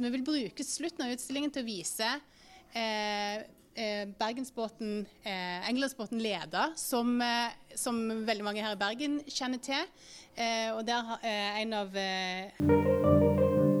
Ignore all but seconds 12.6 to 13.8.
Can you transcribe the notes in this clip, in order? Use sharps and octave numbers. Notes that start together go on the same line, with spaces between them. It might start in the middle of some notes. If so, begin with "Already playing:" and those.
Already playing: F2 D3 G3 D4
A#4
C5
F2 D3 G3 D4 D5
A#4
C5
D3 G3 D4